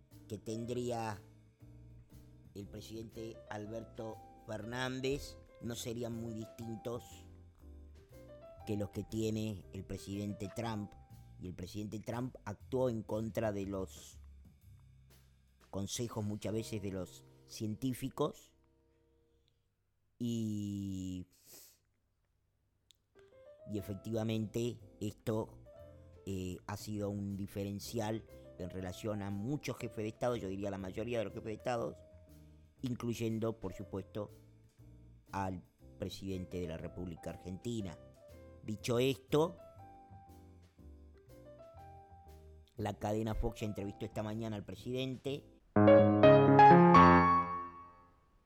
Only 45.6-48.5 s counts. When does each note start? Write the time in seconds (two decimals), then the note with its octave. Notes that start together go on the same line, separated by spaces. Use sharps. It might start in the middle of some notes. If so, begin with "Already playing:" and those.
45.76 G#2
45.87 C#5
45.99 G#2
46.23 C#3 D#5
46.48 C#3
46.59 G#5
46.71 F3
46.94 F2 C#6